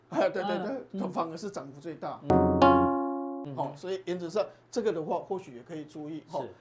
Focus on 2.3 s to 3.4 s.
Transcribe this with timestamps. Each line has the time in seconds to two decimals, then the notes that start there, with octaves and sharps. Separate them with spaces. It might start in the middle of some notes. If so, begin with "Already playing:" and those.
Already playing: F2 C#3 F#3 D#4 F#4
2.62 C#4 F4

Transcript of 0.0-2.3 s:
对对对，它反而是涨幅最大。